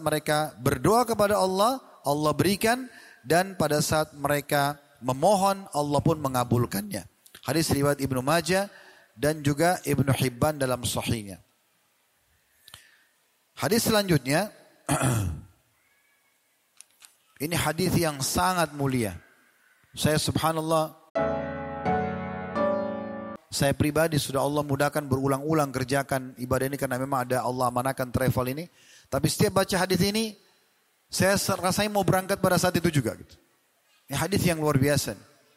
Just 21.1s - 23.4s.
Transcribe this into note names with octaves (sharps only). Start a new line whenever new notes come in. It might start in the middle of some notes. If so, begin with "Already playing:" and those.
E2 D3 A3 C#4 E5
F#2 D3 A3 C#4 F#5
A2 G3 C#4 D5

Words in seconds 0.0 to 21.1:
mereka berdoa kepada Allah, Allah berikan, dan pada saat mereka memohon, Allah pun mengabulkannya. Hadis riwayat Ibnu Majah, dan juga Ibnu Hibban dalam sahihnya. Hadis selanjutnya ini hadis yang sangat mulia. Saya subhanallah,